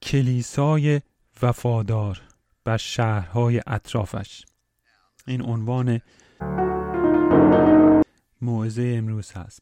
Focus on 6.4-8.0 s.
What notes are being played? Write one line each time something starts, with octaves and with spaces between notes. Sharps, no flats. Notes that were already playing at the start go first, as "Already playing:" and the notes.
Already playing: D2 F#3
F#4
F4
D#4
F4
F#1 F#2 D3 F#3 D#4
D4
D#4
D#4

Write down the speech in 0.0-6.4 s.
کلیسای وفادار بر شهرهای اطرافش. این عنوان